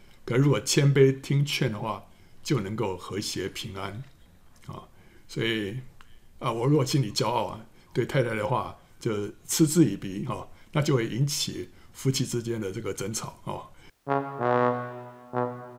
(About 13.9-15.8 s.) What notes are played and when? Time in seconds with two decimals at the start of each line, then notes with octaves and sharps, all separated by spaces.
14.07 C#3
14.39 B2
15.33 B2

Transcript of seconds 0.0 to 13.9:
可如果谦卑听劝的话，就能够和谐平安啊！所以啊，我如果心里骄傲啊，对太太的话就嗤之以鼻啊，那就会引起夫妻之间的这个争吵啊。